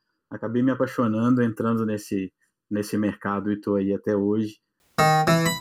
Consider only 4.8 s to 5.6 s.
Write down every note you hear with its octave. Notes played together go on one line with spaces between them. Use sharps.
D#3
E3
B5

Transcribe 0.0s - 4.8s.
acabei me apaixonando, entrando nesse, nesse mercado e estou aí até hoje.